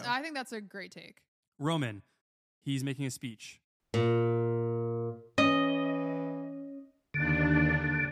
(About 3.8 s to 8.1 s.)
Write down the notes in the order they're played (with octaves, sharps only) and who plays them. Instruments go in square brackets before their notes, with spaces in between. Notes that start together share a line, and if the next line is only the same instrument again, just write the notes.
[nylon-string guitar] A#2
[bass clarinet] E3 [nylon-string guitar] C#4 [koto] D#5
[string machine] D#2 D4 [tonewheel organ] D3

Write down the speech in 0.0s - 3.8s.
ago. I think that's a great take. Roman, he's making a speech